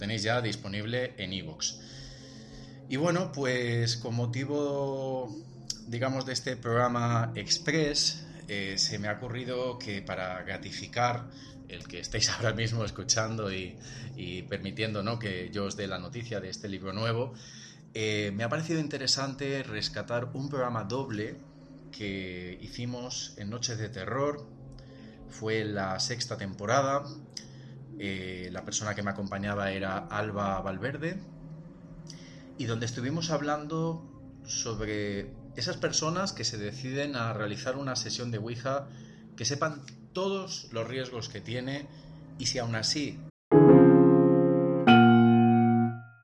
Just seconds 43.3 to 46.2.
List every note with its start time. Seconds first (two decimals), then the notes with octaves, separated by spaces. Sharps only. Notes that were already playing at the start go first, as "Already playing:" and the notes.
43.51 D3 E3 G#4
43.67 C#3 F3 C4
44.87 A#2 F#5 F6 D#7 F#7